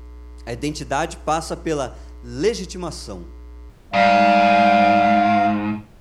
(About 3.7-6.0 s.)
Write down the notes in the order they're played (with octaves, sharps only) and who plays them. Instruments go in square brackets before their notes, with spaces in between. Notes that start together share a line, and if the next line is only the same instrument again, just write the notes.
[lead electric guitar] G#2 [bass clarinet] G3 [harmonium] F5